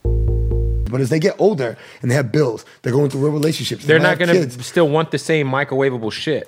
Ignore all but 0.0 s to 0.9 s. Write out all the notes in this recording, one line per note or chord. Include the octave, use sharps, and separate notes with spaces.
A1
A1
A1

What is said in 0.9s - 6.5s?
But as they get older and they have bills, they're going through real relationships. They're they not going to still want the same microwavable shit.